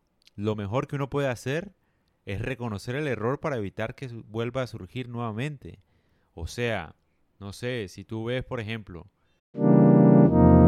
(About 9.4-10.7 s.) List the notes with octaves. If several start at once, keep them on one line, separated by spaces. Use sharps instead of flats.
C#3 E3 G3 A#3 D4
E2 C3 F3 A#3 D#4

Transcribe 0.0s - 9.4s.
lo mejor que uno puede hacer es reconocer el error para evitar que vuelva a surgir nuevamente. O sea, no sé, si tú ves, por ejemplo,